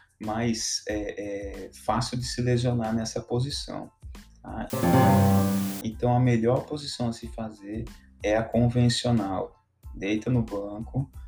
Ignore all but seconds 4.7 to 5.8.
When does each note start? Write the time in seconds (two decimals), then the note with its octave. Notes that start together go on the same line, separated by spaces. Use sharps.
4.73 C3
4.83 F2
4.93 C3
5.03 G2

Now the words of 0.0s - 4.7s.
mais é, é, fácil de se lesionar nessa posição. Tá?